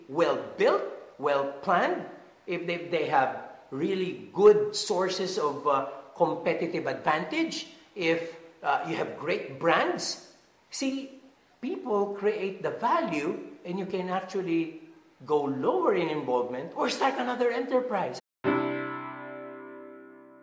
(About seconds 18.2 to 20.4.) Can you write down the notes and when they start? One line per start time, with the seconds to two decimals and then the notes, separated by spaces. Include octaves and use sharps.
18.44 C3 G3 D4 E4